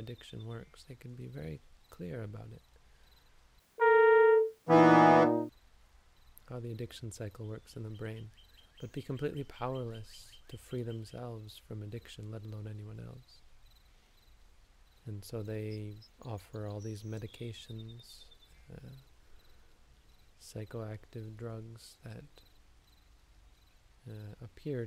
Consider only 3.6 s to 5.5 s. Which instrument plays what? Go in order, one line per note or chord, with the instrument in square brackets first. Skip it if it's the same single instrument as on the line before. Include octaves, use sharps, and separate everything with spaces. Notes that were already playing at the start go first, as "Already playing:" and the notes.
[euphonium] A4 [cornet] A#4
[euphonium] A#2 [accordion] E3 [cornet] B3 [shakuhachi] D#4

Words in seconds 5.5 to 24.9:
how the addiction cycle works in the brain, but be completely powerless to free themselves from addiction, let alone anyone else. And so they offer all these medications psychoactive drugs that uh, appear